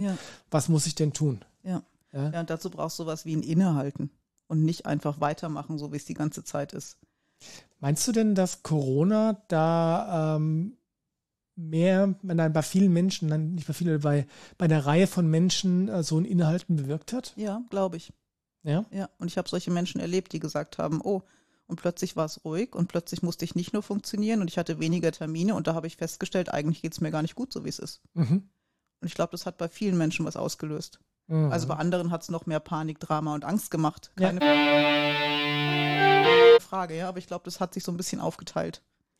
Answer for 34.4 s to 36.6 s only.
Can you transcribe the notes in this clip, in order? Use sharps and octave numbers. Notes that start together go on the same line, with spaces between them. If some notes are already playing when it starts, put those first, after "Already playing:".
Already playing: D3 D4
F4
G4
F3 F4 A#4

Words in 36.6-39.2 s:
Frage, ja, aber ich glaube, das hat sich so ein bisschen aufgeteilt.